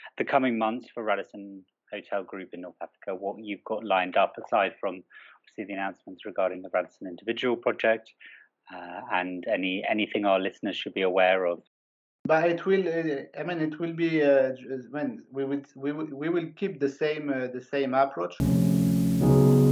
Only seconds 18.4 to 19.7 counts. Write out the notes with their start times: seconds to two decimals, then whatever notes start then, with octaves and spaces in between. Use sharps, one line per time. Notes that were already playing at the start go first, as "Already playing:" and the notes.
Already playing: D2 C3 F3 A3 C#4
19.20 C#3 F#3 B3 D#4 G#4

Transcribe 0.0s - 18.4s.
the coming months for Radisson Hotel Group in North Africa, what you've got lined up aside from obviously the announcements regarding the Radisson individual project, uh, and any anything our listeners should be aware of? But it will. Uh, I mean, it will be. Uh, when we will, we will, we will keep the same uh, the same approach.